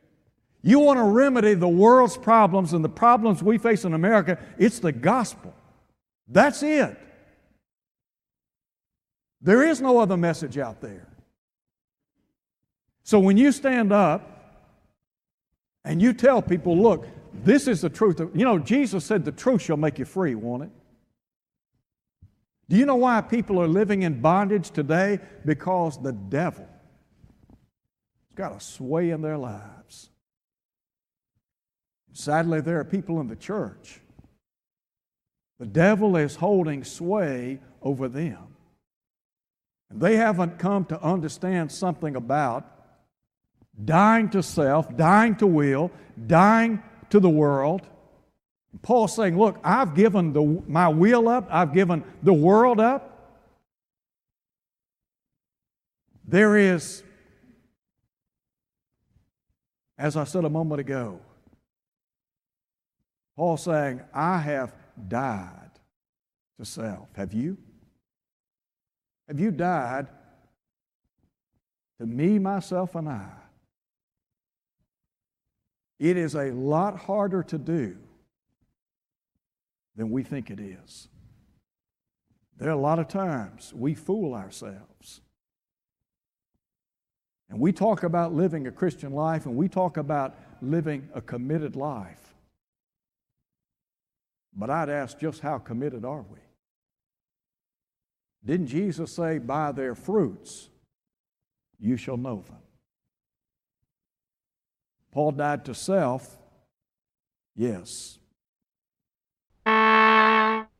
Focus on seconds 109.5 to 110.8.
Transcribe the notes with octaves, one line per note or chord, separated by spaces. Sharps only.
A3